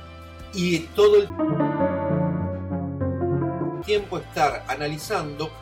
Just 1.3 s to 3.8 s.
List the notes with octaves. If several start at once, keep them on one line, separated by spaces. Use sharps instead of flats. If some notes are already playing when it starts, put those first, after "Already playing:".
Already playing: F#2 E4
D#4
D3 F3 A3
D4
F#2 C#4
D3 F3 A3
F#2
C#3 F3
F#2 C4
F4
C#3 F3
E4
D3 E4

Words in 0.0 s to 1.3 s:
Y todo el